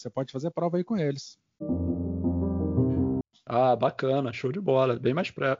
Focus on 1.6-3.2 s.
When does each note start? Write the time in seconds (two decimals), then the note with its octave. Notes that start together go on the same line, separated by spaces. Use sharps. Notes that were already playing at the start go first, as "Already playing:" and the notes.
Already playing: D#3 G3 D5
1.69 F2
1.87 F2
2.04 G3
2.24 F2
2.41 G3
2.59 D#3
2.77 C3
2.96 C2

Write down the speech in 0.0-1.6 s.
Você pode fazer prova aí com eles.